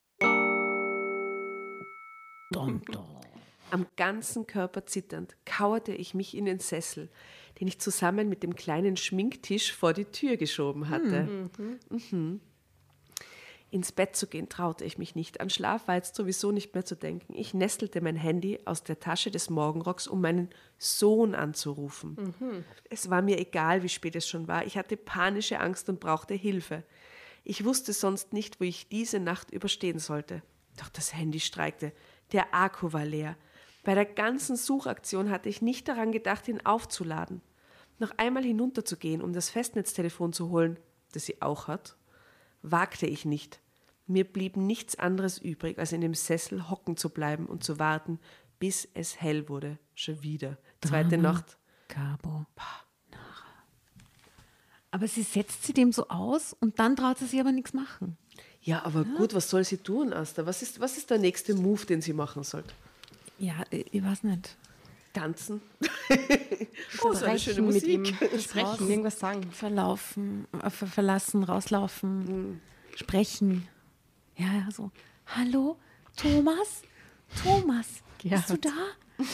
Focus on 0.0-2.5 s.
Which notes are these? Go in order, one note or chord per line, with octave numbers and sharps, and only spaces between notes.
G3 A#3 D4 G4 E6 C#7